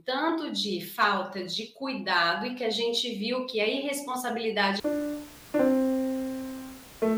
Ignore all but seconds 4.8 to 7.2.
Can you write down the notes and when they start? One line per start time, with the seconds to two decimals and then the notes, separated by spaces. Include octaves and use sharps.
4.84 D4
5.54 D4
5.59 C4
7.02 A3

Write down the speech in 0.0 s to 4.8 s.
tanto de falta de cuidado, e que a gente viu que a irresponsabilidade